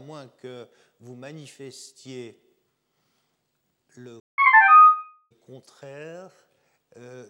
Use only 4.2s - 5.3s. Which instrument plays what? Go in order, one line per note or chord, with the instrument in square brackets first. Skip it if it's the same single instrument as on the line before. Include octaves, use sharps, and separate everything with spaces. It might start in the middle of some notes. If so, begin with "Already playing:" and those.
[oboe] C#6
C6
A5
G5
D#6